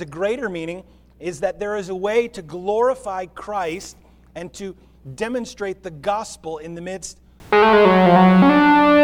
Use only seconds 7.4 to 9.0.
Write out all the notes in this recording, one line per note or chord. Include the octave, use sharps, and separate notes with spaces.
G#3
A3
G#3
F#3
F3
F#3
C#4
D4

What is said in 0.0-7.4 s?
a greater meaning is that there is a way to glorify Christ and to demonstrate the gospel in the midst